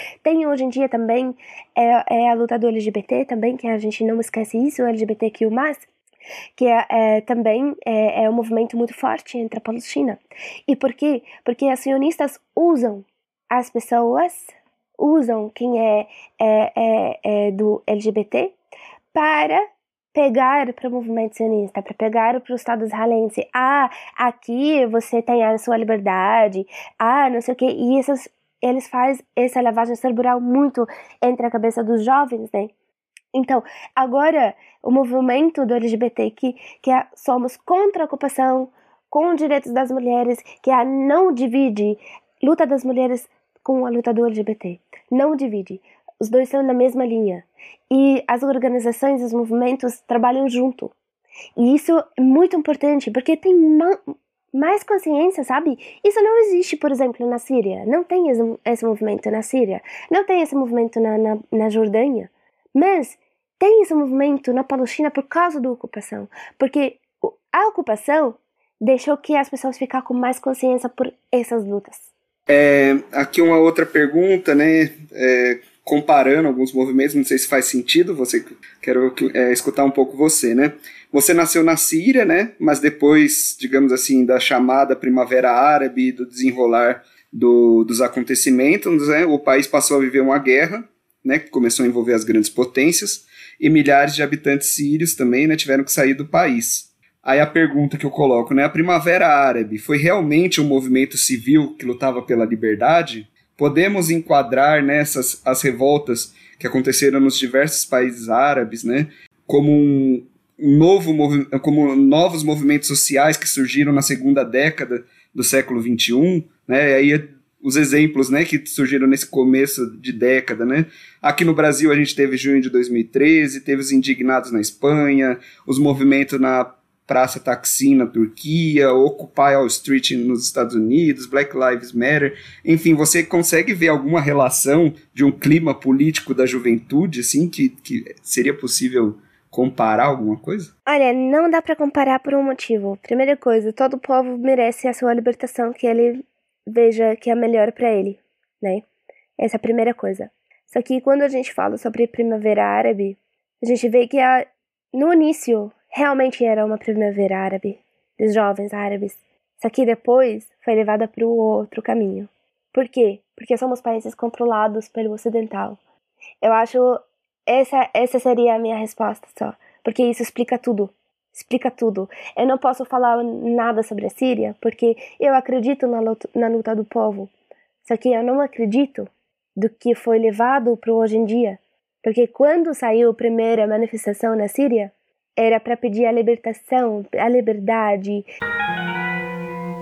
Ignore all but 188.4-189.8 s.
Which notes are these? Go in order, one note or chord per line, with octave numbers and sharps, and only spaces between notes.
G#3 A#4
G#5
F3
F#5
A#4
F3 B4
F3
F3